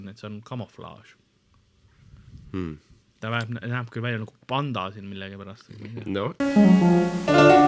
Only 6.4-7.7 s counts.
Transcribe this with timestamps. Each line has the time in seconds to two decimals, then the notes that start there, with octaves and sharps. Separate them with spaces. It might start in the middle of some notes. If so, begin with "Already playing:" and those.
Already playing: C#4
6.56 G#3
6.65 F#3
6.81 F3
7.28 D3 D4
7.34 F4
7.38 D4
7.49 F#4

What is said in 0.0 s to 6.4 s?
on, et see on kamuflaaž Hmm. Ta näeb, näeb küll välja nagu panda siin millegipärast. no